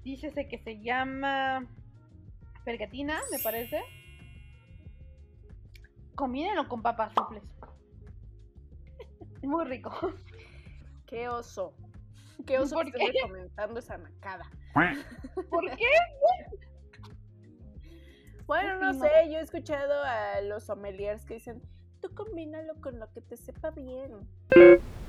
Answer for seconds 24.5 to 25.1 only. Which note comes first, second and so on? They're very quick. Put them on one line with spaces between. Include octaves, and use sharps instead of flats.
C5 F4 C#5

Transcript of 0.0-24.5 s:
dícese que se llama Pergatina, me parece. Combínenlo con papas suples. Muy rico. ¡Qué oso! ¡Qué oso ¿Por que qué? estés recomendando esa macada! ¿Por qué? Bueno, no sé, yo he escuchado a los sommeliers que dicen, tú combínalo con lo que te sepa bien.